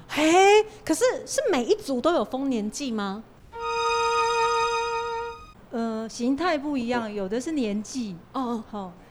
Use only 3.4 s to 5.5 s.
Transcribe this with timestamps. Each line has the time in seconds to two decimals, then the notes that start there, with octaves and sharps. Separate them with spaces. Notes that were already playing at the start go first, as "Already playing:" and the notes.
3.58 A#4 D#6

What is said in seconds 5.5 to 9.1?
呃，形态不一样，有的是年祭，哦，好、